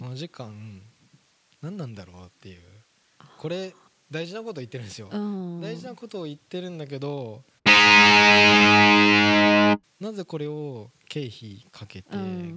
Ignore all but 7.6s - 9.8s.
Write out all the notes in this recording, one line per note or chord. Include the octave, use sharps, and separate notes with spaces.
G#3 D#4